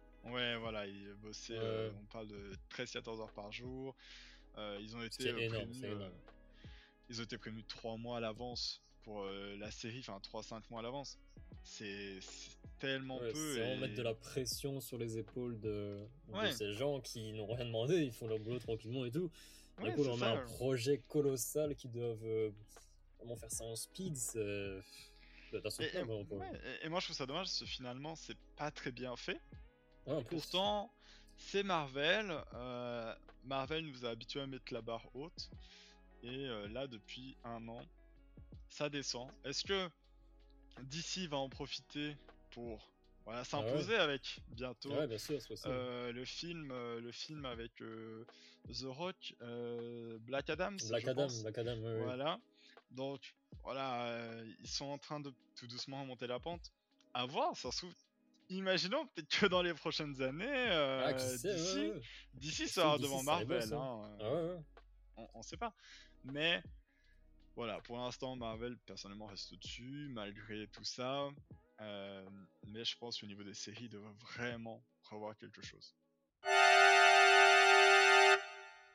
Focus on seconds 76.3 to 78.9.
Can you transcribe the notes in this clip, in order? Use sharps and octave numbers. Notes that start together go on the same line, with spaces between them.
G4 D#5 F5 F#5 A5 F#6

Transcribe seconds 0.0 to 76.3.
Ouais, voilà, ils bossaient, euh, on parle de 13-14 heures par jour. Euh, ils ont été prévenus, euh, ils ont été prévenus 3 mois à l'avance pour la série, enfin 3-5 mois à l'avance. C'est tellement peu. C'est et... mettre de la pression sur les épaules de, ces gens qui n'ont rien demandé, ils font leur boulot tranquillement et tout. Du coup, on a un projet colossal qui doivent vraiment faire ça en speed. Et, et, moi je trouve ça dommage parce que finalement c'est pas très bien fait. Pourtant, c'est Marvel. Euh, Marvel nous a habitués à mettre la barre haute. Et euh, là, depuis un an, ça descend. Est-ce que DC va en profiter pour voilà, s'imposer avec bientôt. Euh, le film le film avec The Rock Black Adam Black Adam Black Adam voilà. Donc voilà ils sont en train de tout doucement remonter la pente. À voir ça se trouve imaginons peut-être que dans les prochaines années, euh, ah, d'ici, sera devant Marvel. Hein, euh, ah, on, sait pas. Mais voilà, pour l'instant, Marvel personnellement reste au-dessus, malgré tout ça. Euh, mais je pense qu'au niveau des séries, il devrait vraiment revoir quelque chose.